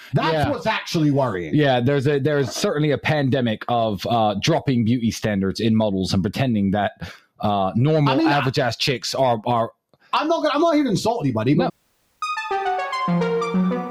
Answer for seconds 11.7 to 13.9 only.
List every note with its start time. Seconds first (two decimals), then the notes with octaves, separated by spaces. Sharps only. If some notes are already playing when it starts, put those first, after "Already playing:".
12.22 D#6
12.37 A5
12.51 G4
12.65 F#5
12.78 C#5
12.92 C6
13.08 F3
13.21 A#4
13.41 D6
13.54 F#3
13.71 B3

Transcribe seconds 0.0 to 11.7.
That's Yeah. what's actually worrying. Yeah, there's a there's certainly a pandemic of uh, dropping beauty standards in models and pretending that uh, normal I mean, average ass chicks are are I'm not gonna, I'm not here to insult anybody, but No.